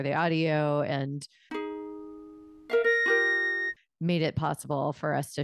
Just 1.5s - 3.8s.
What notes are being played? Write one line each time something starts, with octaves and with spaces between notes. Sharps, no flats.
D#4 G#4
A#4 E5 F5
A#4 A#6
F4 G4 A#4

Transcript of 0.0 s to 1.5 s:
the audio and